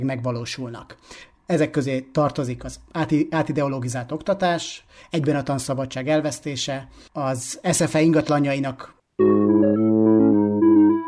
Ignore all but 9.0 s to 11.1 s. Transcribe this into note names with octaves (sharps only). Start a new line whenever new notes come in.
G#2 F#4
E4
C#5
A2 A4
E4
C#4
G#2 D#4
G#2 E4
D#4
E4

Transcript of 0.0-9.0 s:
megvalósulnak. Ezek közé tartozik az átideologizált oktatás, egyben a tanszabadság elvesztése, az SFE ingatlanjainak